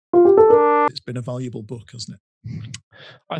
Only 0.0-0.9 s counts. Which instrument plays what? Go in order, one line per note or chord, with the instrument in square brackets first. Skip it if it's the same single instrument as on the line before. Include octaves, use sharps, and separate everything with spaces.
[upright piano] F4
G4
A4
[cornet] D4 [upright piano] A#4